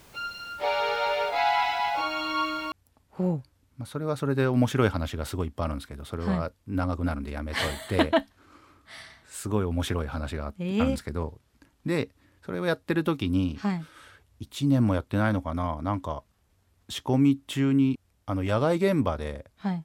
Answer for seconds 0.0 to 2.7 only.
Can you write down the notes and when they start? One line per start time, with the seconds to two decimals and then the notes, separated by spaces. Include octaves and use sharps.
0.15 F6
0.60 G#4 A#4 D5 F#5 F6
1.33 F5 F#5 G#5 B5 E6
1.97 D#4 C#6 F6